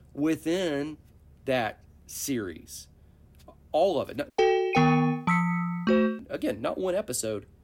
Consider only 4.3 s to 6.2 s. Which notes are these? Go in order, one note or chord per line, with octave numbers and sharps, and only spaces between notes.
F#4 A4 G5
D#3 B3 A#4 G5 C#7 D#7
F3 E6 B6 C#7
A3 F#4 C5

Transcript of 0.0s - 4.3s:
within that series. All of it.